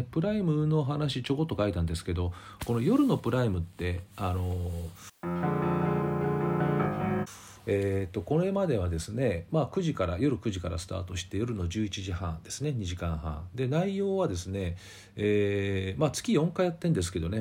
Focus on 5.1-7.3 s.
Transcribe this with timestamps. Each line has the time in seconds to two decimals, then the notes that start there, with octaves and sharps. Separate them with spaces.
5.23 F2
5.43 D3 G#3
5.62 F2
5.82 D3 G#3
6.01 F2
6.21 D3 G#3
6.41 F2
6.60 D3 G#3
6.80 G#1
7.00 G#2 F#3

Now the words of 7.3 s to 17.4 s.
えー、とこれまではですね、まあ、9時から夜9時からスタートして夜の11時半ですね。2時間半。で内容はですね、えーまあ、月4回やってるんですけどね。